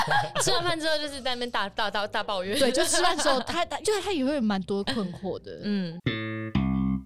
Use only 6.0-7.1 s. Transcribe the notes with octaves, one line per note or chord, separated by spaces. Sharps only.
A2
C2